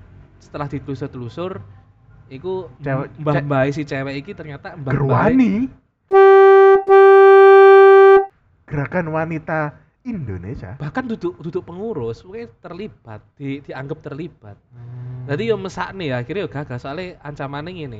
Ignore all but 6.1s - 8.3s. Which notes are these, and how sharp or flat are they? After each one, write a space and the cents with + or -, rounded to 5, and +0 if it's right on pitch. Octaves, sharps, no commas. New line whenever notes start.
G4 -15
G4 -10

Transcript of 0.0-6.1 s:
setelah ditelusur-telusur iku Cewek- mbah-mbah si cewek iki ternyata mbah Gerwani